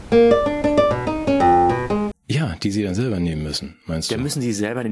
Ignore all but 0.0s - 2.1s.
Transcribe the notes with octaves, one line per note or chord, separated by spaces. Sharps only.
A#3
D5
D4
D4
D5
B2
D#4
C#4
F2
B2
G#3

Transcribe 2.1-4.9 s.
Ja, die sie dann selber nehmen müssen, meinst du? Ja, müssen sie selber nehmen.